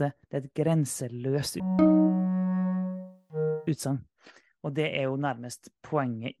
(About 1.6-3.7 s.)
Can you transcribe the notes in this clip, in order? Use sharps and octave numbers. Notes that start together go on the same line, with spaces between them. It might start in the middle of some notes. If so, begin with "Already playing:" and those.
Already playing: F#3
D#4
D#3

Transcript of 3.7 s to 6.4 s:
utsagn. Og det er jo nærmest poenget